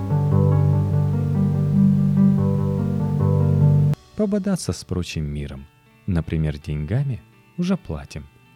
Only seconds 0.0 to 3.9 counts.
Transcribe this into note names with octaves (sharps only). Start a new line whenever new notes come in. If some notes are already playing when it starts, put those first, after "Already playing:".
Already playing: G2 C#4
D3
G2
C#4
D3
D3
A#3
G3
G3
G3
G3
G3
G2
G2
A#3
D3
G2
A#3
D3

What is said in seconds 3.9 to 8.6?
пободаться с прочим миром. Например, деньгами уже платим.